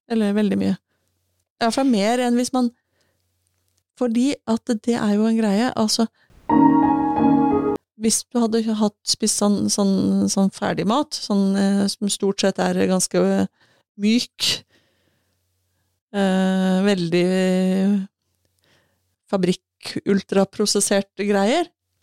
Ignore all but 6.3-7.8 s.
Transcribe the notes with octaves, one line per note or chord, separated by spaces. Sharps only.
D#3 A#3 C#4 A#5
G#5
D#3 A#3 C#4 G#5
G#4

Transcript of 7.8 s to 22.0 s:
hvis du hadde hatt spist sånn, sånn, sånn ferdigmat, sånn eh, som stort sett er ganske eh, myk eh, Veldig fabrikk-ultraprosesserte greier,